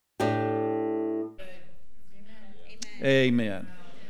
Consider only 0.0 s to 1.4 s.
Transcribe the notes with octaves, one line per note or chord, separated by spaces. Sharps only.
A2 A3 D4 G4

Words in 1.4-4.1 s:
Amen.